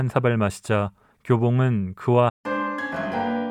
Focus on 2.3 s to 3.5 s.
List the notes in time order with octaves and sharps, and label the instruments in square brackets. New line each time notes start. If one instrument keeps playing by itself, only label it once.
[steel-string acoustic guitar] G#3 [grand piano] D4 C5
[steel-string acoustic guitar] C#4 [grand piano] G#6
[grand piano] G1 F#2 [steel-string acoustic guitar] D#3 G#3 E5
[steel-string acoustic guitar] D3 A#3 [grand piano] B4 G5 A#5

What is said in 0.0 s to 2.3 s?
한 사발 마시자 교봉은 그와